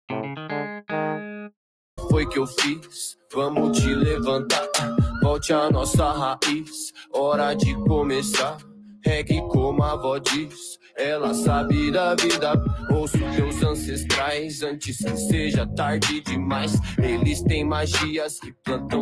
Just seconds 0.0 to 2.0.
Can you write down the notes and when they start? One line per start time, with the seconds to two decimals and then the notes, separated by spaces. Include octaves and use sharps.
0.10 A2 C3
0.24 C#3
0.37 D#3
0.50 D3 G#3
0.90 D#3 G#3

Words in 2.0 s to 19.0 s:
foi que eu fiz? Vamos te levantar. Volte a nossa raiz, hora de começar. Reggae como a avó diz, ela sabe da vida. Ouço teus ancestrais antes que seja tarde demais. Eles têm magias que plantam